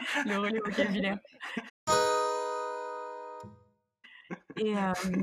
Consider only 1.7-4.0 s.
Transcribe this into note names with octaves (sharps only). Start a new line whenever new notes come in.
D#4 G#4 B4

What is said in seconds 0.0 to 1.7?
Le relais vocabulaire.